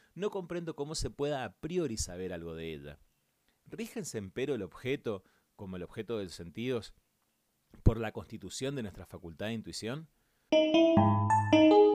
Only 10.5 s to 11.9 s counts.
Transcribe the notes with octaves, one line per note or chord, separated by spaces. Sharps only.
D#4
E4
G#2
A5
D#4
G#4